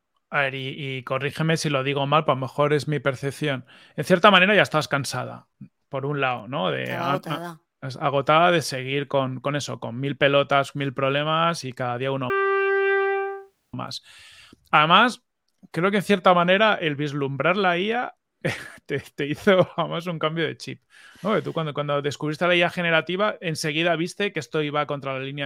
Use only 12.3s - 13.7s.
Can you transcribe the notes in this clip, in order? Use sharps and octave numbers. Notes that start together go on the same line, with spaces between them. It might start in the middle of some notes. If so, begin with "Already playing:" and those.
Already playing: G4